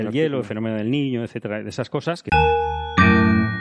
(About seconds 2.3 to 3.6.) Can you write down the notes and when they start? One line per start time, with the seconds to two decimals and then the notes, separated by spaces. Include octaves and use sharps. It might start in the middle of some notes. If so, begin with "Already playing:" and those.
2.32 D#2 A#4 G#5 A5 F#6 E7
2.98 F#2 A2 D6 G6 A#6